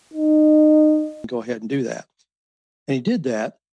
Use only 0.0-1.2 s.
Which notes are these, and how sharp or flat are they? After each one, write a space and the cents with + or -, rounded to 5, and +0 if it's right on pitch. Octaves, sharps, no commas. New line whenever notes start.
D#4 -25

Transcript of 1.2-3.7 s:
Go ahead and do that. And he did that.